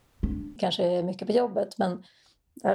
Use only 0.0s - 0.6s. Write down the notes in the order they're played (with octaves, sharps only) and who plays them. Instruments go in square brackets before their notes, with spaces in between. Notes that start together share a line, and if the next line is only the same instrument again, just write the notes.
[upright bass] D4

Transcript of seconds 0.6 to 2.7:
kanske är mycket på jobbet, men det här